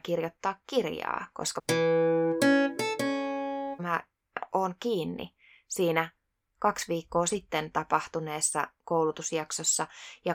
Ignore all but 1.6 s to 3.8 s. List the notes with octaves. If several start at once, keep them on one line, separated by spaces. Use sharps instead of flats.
E3
C#4
A4
C#4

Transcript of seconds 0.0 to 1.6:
kirjoittaa kirjaa, koska